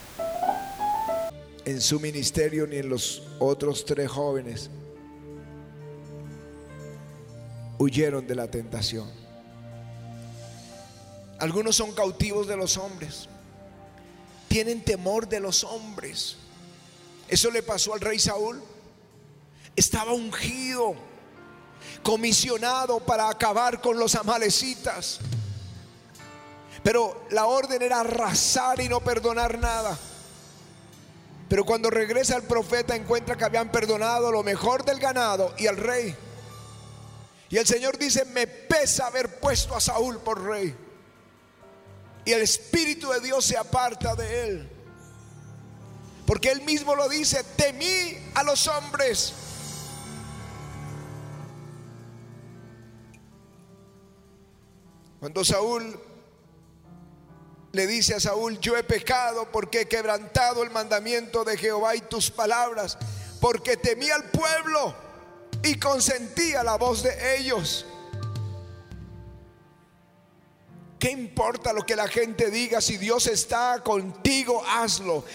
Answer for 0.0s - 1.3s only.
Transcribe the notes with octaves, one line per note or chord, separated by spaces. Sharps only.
E5
F5
F#5
G5
G#5
A5
E5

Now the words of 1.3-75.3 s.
en su ministerio ni en los otros tres jóvenes. Huyeron de la tentación. Algunos son cautivos de los hombres. Tienen temor de los hombres. Eso le pasó al rey Saúl estaba ungido, comisionado para acabar con los amalecitas. Pero la orden era arrasar y no perdonar nada. Pero cuando regresa el profeta encuentra que habían perdonado lo mejor del ganado y al rey. Y el Señor dice, me pesa haber puesto a Saúl por rey. Y el Espíritu de Dios se aparta de él. Porque él mismo lo dice, temí a los hombres. Cuando Saúl le dice a Saúl, yo he pecado porque he quebrantado el mandamiento de Jehová y tus palabras, porque temí al pueblo y consentía la voz de ellos. ¿Qué importa lo que la gente diga? Si Dios está contigo, hazlo.